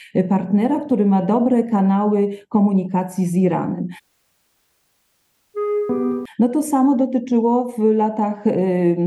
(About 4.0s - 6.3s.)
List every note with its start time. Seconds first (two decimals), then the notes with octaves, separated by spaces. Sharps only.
5.56 G#4
5.89 B3 G4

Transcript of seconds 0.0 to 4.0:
partnera, który ma dobre kanały komunikacji z Iranem.